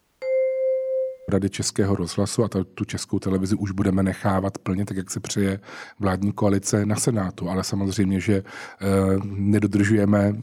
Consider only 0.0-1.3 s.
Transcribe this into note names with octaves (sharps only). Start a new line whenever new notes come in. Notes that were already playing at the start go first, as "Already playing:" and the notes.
C5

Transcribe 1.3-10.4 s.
Rady Českého rozhlasu a tu českou televizi už budeme nechávat plně, tak jak se přeje vládní koalice na Senátu. Ale samozřejmě, že eh, nedodržujeme